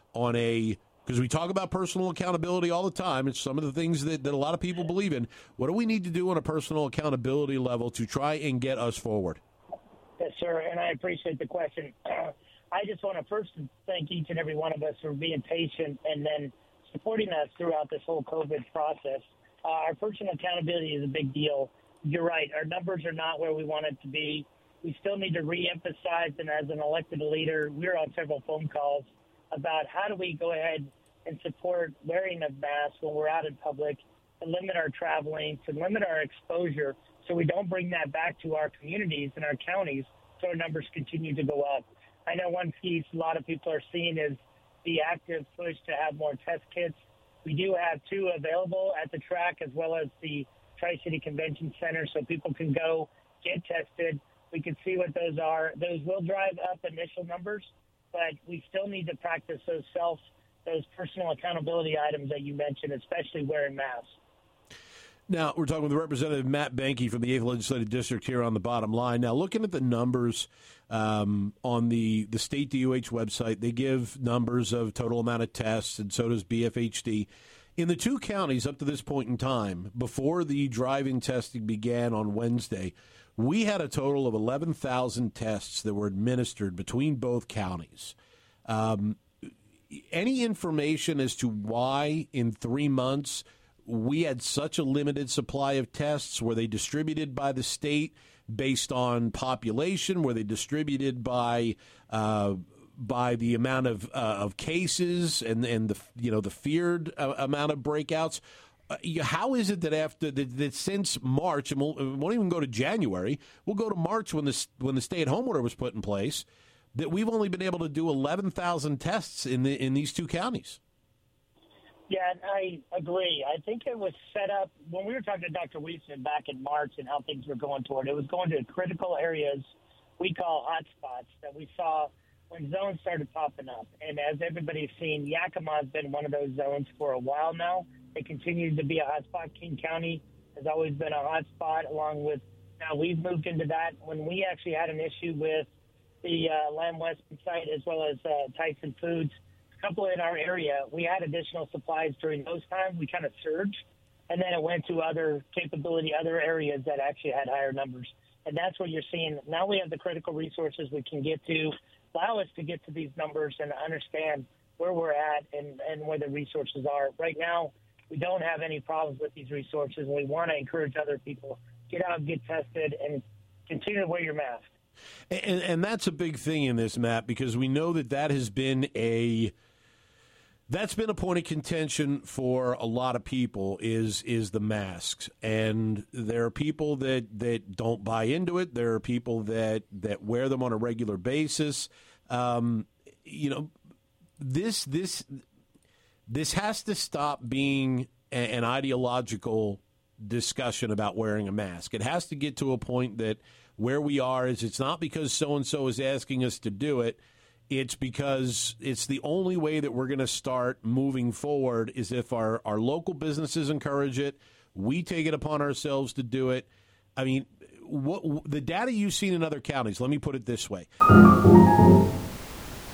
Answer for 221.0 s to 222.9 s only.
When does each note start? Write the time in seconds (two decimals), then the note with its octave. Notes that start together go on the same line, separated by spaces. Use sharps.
221.01 D#6
221.09 G#1 G#2 F3 F6
221.25 D6
221.44 G#1 G#2 F3
221.54 A#5
221.66 G#5
221.78 G1 F2 C3 A#5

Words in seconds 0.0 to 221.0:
on a because we talk about personal accountability all the time. It's some of the things that, that a lot of people believe in. What do we need to do on a personal accountability level to try and get us forward? Yes, sir. And I appreciate the question. I just want to first thank each and every one of us for being patient and then supporting us throughout this whole COVID process. Uh, our personal accountability is a big deal. You're right. Our numbers are not where we want it to be. We still need to reemphasize, and as an elected leader, we're on several phone calls about how do we go ahead and support wearing of masks when we're out in public, to limit our traveling, to limit our exposure, so we don't bring that back to our communities and our counties, so our numbers continue to go up. I know one piece a lot of people are seeing is the active push to have more test kits. We do have two available at the track as well as the Tri City Convention Center, so people can go get tested. We can see what those are. Those will drive up initial numbers, but we still need to practice those self, those personal accountability items that you mentioned, especially wearing masks. Now, we're talking with Representative Matt Boehnke from the 8th Legislative District here on the bottom line. Now, looking at the numbers um, on the, the state DOH website, they give numbers of total amount of tests, and so does BFHD. In the two counties up to this point in time, before the driving testing began on Wednesday, we had a total of 11,000 tests that were administered between both counties. Um, any information as to why in three months we had such a limited supply of tests? Were they distributed by the state based on population? Were they distributed by uh, by the amount of uh, of cases and and the you know the feared uh, amount of breakouts? Uh, how is it that after that, that since March and we'll, we won't even go to January, we'll go to March when the when the stay at home order was put in place, that we've only been able to do eleven thousand tests in the in these two counties? Yeah, I agree. I think it was set up when we were talking to Dr. Wiesman back in March and how things were going toward. It was going to critical areas we call hotspots that we saw when zones started popping up. And as everybody's seen, Yakima has been one of those zones for a while now. It continues to be a hotspot. King County has always been a hotspot, along with now we've moved into that. When we actually had an issue with the uh, Lamb Weston site as well as uh, Tyson Foods, a couple in our area, we had additional supplies during those times. We kind of surged, and then it went to other capability, other areas that actually had higher numbers. And that's what you're seeing. Now we have the critical resources we can get to, allow us to get to these numbers and understand where we're at and, and where the resources are. Right now, we don't have any problems with these resources, and we want to encourage other people get out, get tested, and continue to wear your mask. And, and that's a big thing in this, Matt, because we know that that has been a that's been a point of contention for a lot of people is is the masks. And there are people that that don't buy into it. There are people that that wear them on a regular basis. Um, you know this this this has to stop being an ideological discussion about wearing a mask. It has to get to a point that where we are is it's not because so and so is asking us to do it. It's because it's the only way that we're going to start moving forward is if our, our local businesses encourage it, we take it upon ourselves to do it. I mean, what the data you've seen in other counties, let me put it this way.